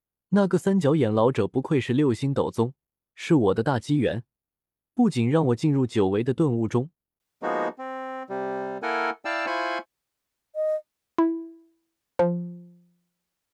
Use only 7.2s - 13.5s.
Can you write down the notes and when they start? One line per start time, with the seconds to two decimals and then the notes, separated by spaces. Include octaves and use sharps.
7.43 F3 G#3 A#3 B3 D#4 F#4
7.78 C4
8.29 C3 G3
8.83 A#3 E4 A4 A#4 F#5 G#5
9.25 E4 D5 F5 G5 A5 E6
9.46 E4 F4 C5 G#5 B5 C#6
10.56 D#5
11.18 E4
12.19 F3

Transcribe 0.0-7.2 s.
那个三角眼老者不愧是六星斗宗，是我的大机缘，不仅让我进入久违的顿悟中，